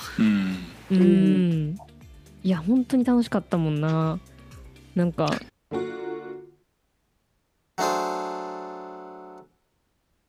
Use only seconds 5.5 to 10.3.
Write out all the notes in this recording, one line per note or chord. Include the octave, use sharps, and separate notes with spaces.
D3 A#3 F4 F#4
F#3 A3 D4 G#4 C5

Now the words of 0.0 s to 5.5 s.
うん。うん、いや本当に楽しかったもんな。なんか、